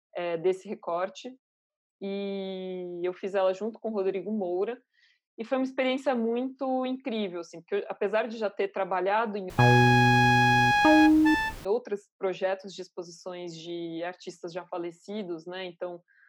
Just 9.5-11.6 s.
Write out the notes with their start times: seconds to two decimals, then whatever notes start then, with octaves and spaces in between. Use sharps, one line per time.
9.59 B2 G#5
10.85 D#4
11.25 A5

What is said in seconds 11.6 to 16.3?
outros projetos de exposições de artistas já falecidos, né, então